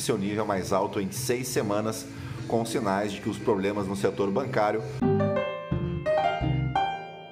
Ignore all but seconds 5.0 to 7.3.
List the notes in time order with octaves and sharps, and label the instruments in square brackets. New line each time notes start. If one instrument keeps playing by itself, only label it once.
[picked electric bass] G#2 D#3 G#3 B3 [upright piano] G4
[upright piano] D5
C5
[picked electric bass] F1 D#2 D3 F3
[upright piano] D#5
G5
F5
[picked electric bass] C2 C3 D#3
[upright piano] G5